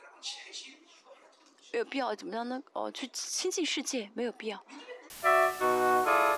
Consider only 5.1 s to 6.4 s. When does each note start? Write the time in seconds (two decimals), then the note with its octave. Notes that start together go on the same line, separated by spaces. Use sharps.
5.24 F#4 D5 E5
5.60 B2 D#4 F#4
6.05 E4 F4 G#4 A4 D5